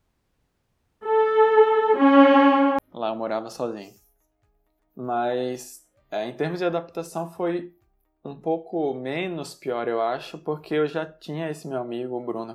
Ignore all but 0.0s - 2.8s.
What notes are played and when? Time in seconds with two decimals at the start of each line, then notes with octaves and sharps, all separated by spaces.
1.06 A4
1.98 C#4